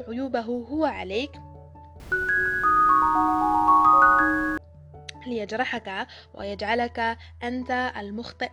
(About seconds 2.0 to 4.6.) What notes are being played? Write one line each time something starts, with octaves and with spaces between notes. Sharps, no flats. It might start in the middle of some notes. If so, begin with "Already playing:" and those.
F#4 F#6
G#6
F#4
F#6
D#4 D#6
D#6
D#4 C#6
A#5
D#4 F#5
F#5
F#4 G#5
A#5
F#4 C#6
D#6
C#5
F#6
D#4 G#6